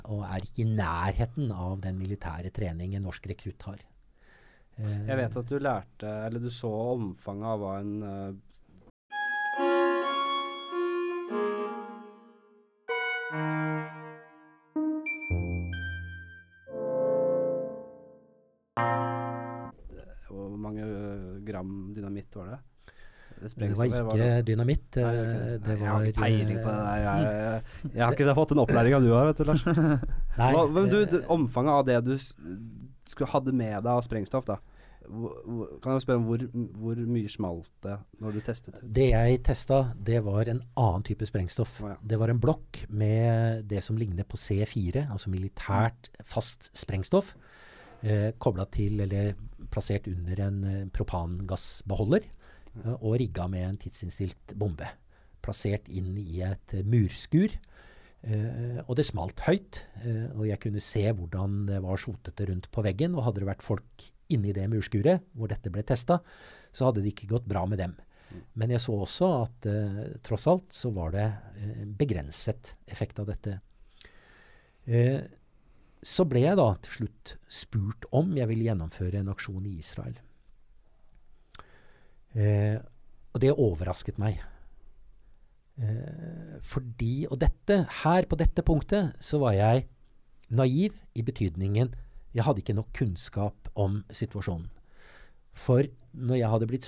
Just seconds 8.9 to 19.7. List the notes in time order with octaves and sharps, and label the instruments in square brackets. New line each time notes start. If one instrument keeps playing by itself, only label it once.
[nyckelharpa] G#5
C#4 F4
C#6
F4
G#3 A#3
[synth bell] A#4 B5 [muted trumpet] F#5
[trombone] D#3 [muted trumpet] A#3
[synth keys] D#4
D7
F2
G6
[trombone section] A#1 F2 D3 A3 A#3 C5
[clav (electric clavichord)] A#2 C4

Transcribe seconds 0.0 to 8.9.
og er ikke i nærheten av den militære trening en norsk rekrutt har. Eh, Jeg vet at du lærte, eller du så omfanget av hva en øh,